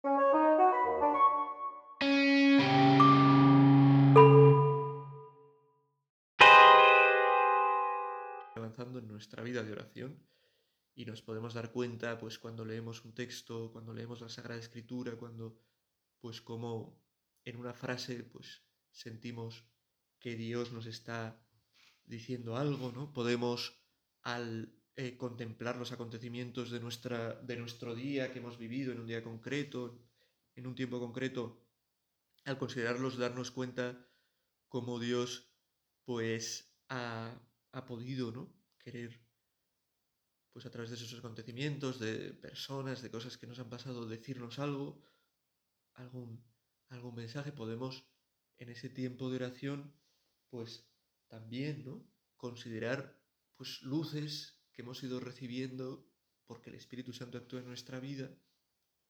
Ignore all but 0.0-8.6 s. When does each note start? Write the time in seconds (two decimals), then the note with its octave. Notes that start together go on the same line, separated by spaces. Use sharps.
0.05 C#4
0.17 C#5
0.33 D#4
0.59 F#4
0.73 B5
0.85 D#2
1.01 D4
1.14 C#6
2.02 C#4
2.59 C#3 G4
3.00 D6
4.16 A4 B5
6.41 G4 G#4 B4 C5 D#5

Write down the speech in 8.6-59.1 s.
avanzando en nuestra vida de oración y nos podemos dar cuenta pues cuando leemos un texto, cuando leemos la Sagrada Escritura, cuando pues como en una frase pues sentimos que Dios nos está diciendo algo, ¿no? Podemos al eh, contemplar los acontecimientos de, nuestra, de nuestro día que hemos vivido en un día concreto, en un tiempo concreto, al considerarlos darnos cuenta cómo Dios pues ha, ha podido ¿no? querer pues a través de esos acontecimientos, de personas, de cosas que nos han pasado, decirnos algo, algún, algún mensaje, podemos en ese tiempo de oración pues también ¿no? considerar pues luces que hemos ido recibiendo porque el Espíritu Santo actúa en nuestra vida